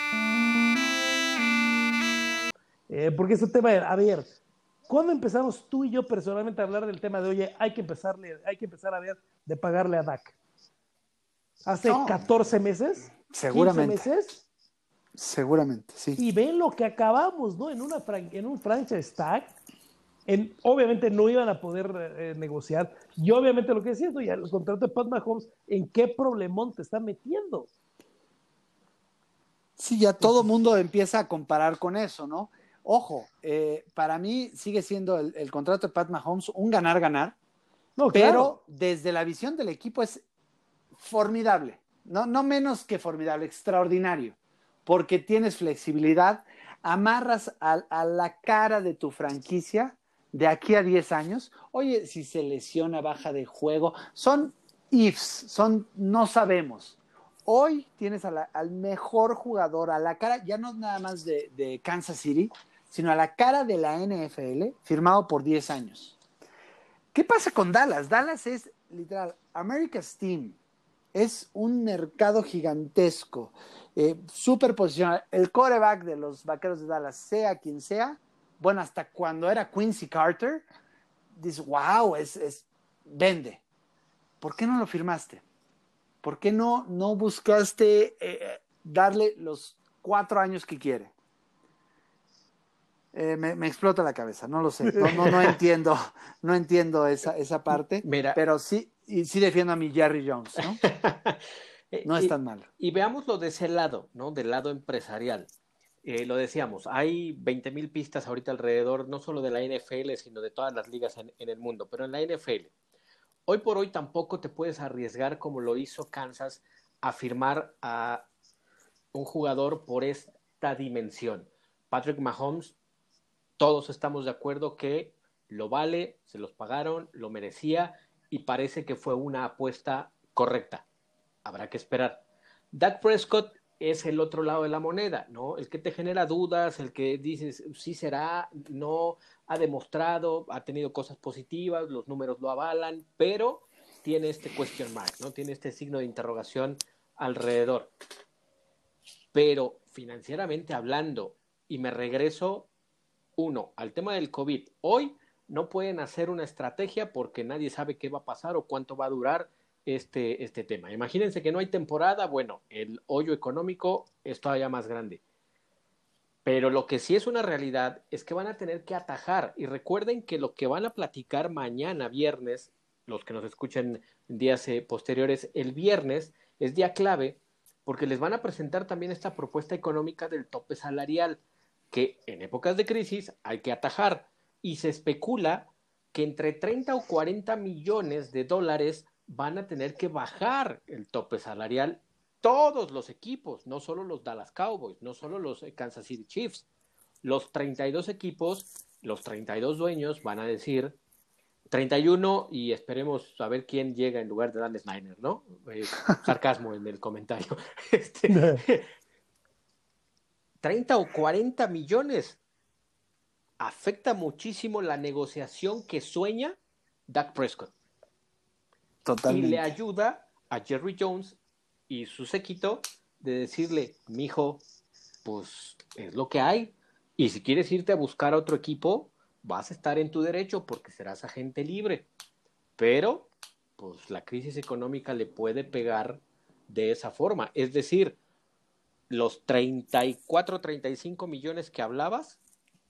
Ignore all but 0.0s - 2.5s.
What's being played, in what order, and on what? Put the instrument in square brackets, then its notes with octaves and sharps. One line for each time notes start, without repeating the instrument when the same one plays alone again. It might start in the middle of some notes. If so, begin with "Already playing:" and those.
Already playing: [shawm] D4
[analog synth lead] A3
A#3
A#3
[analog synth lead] C4 [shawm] E4
[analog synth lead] A#3 [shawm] D4
[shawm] D4
E4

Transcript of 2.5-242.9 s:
eh, porque ese tema, a ver, ¿cuándo empezamos tú y yo personalmente a hablar del tema de, oye, hay que, empezarle, hay que empezar a ver de pagarle a Dak? ¿Hace 14 meses? Seguramente. 15 meses? Seguramente, sí. Y ven lo que acabamos, ¿no? En, una en un franchise tag. En, obviamente no iban a poder eh, negociar. Y obviamente lo que decías, ¿no? ya el contrato de Pat Mahomes, ¿en qué problemón te está metiendo? Sí, ya todo mundo empieza a comparar con eso, ¿no? Ojo, eh, para mí sigue siendo el, contrato de Pat Mahomes un ganar-ganar, pero desde la visión del equipo es formidable, no, no menos que formidable, extraordinario, porque tienes flexibilidad, amarras a, la cara de tu franquicia de aquí a 10 años. Oye, si se lesiona, baja de juego, son ifs, son no sabemos hoy tienes al mejor jugador, a la cara, ya no nada más de, Kansas City, sino a la cara de la NFL, firmado por 10 años. ¿Qué pasa con Dallas? Dallas es literal, America's Team. Es un mercado gigantesco, eh, súper posicionado. El coreback de los vaqueros de Dallas, sea quien sea, bueno, hasta cuando era Quincy Carter, dice, wow, es, es, vende. ¿Por qué no lo firmaste? ¿Por qué no, no buscaste eh, darle los cuatro años que quiere? Eh, me, explota la cabeza, no lo sé, no, no, entiendo, no entiendo esa, esa parte, pero sí, y sí defiendo a mi Jerry Jones, ¿no? No es tan malo. Y veámoslo de ese lado, ¿no? Del lado empresarial. Eh, lo decíamos, hay 20 mil pistas ahorita alrededor, no solo de la NFL, sino de todas las ligas en el mundo, pero en la NFL Hoy por hoy tampoco te puedes arriesgar como lo hizo Kansas a firmar a un jugador por esta dimensión. Patrick Mahomes, todos estamos de acuerdo que lo vale, se los pagaron, lo merecía y parece que fue una apuesta correcta. Habrá que esperar. Dak Prescott es el otro lado de la moneda, ¿no? El que te genera dudas, el que dices, sí será, no, ha demostrado, ha tenido cosas positivas, los números lo avalan, pero tiene este question mark, ¿no? Tiene este signo de interrogación alrededor. Pero financieramente hablando, y me regreso, uno, al tema del COVID. Hoy no pueden hacer una estrategia porque nadie sabe qué va a pasar o cuánto va a durar este, este tema. Imagínense que no hay temporada, bueno, el hoyo económico es todavía más grande. Pero lo que sí es una realidad es que van a tener que atajar. Y recuerden que lo que van a platicar mañana, viernes, los que nos escuchen en días eh, posteriores, el viernes es día clave porque les van a presentar también esta propuesta económica del tope salarial, que en épocas de crisis hay que atajar. Y se especula que entre 30 o 40 millones de dólares van a tener que bajar el tope salarial todos los equipos, no solo los Dallas Cowboys, no solo los eh, Kansas City Chiefs. Los 32 equipos, los 32 dueños van a decir 31 y esperemos a ver quién llega en lugar de Dan Snyder, ¿no? Eh, sarcasmo en el comentario. Este, 30 o 40 millones. Afecta muchísimo la negociación que sueña Dak Prescott. Totalmente. Y le ayuda a Jerry Jones y su séquito de decirle, mijo, pues es lo que hay. Y si quieres irte a buscar a otro equipo, vas a estar en tu derecho porque serás agente libre. Pero, pues la crisis económica le puede pegar de esa forma. Es decir, los 34, 35 millones que hablabas,